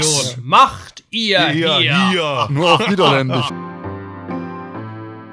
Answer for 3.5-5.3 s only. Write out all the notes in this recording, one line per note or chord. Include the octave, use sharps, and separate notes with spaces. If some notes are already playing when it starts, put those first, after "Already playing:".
Already playing: G2 F3 C4
G2
F3 C4
A2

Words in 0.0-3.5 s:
Was macht ihr hier? hier? hier. Nur auf Niederländisch.